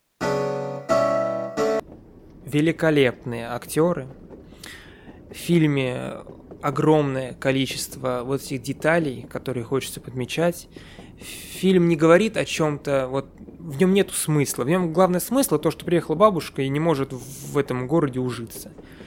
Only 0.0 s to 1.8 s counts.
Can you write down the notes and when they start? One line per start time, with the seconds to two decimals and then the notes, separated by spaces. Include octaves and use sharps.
0.21 C#3 F#3 B3 D4
0.89 B2 G3 C#4 E4
1.57 D3 A3 C#4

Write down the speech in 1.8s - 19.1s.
великолепные актеры. В фильме огромное количество вот этих деталей, которые хочется подмечать. Фильм не говорит о чем-то, вот в нем нету смысла. В нем главный смысл то, что приехала бабушка и не может в этом городе ужиться.